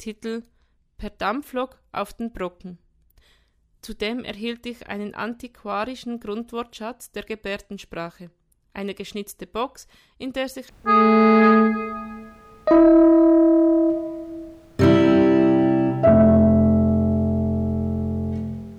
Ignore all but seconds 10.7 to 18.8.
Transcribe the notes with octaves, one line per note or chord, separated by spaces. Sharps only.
A3 G#4
E4 D#5
C3 G3 E4
F1 E5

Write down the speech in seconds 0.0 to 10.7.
Titel Per Dampflok auf den Brocken. Zudem erhielt ich einen antiquarischen Grundwortschatz der Gebärdensprache, eine geschnitzte Box, in der sich